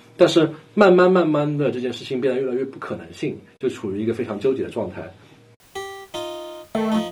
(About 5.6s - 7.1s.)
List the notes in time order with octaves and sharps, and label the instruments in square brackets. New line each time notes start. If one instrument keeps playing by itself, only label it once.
[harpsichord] G4
D#4 F4
[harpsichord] D#3 [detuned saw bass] A3
[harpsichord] F3 D#4